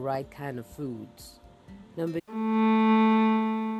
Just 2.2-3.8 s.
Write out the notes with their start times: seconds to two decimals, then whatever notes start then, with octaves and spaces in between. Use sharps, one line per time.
2.33 A3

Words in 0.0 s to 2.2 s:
right kind of foods Number